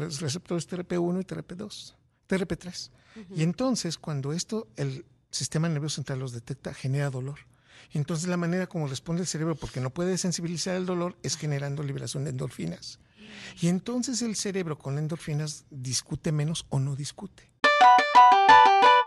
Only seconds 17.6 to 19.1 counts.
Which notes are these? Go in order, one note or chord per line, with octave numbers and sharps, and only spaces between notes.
D5
F#5 B5
D5
F#5 B5
G4
B4 D5 A5
G4
B4 D5 A5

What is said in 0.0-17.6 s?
receptores TRP1 y TRP2, TRP3. Y entonces cuando esto el sistema nervioso central los detecta, genera dolor. Entonces la manera como responde el cerebro, porque no puede sensibilizar el dolor, es generando liberación de endorfinas. Y entonces el cerebro con endorfinas discute menos o no discute.